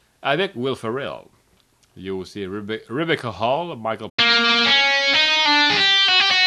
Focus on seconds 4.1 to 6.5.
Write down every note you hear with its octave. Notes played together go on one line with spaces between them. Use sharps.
A#3
C#4
D#4
D4
G#4
G4
F#4
G4
F#4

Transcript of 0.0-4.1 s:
avec Will Ferrell. Il y a aussi Rebe- Rebecca Hall, Michael